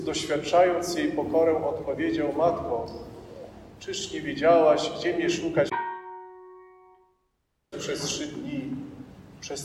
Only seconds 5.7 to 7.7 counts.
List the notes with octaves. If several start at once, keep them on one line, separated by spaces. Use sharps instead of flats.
F#4 A#5 F#6 G6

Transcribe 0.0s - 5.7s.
doświadczając jej pokorę, odpowiedział, Matko, czyż nie wiedziałaś, gdzie mnie szukać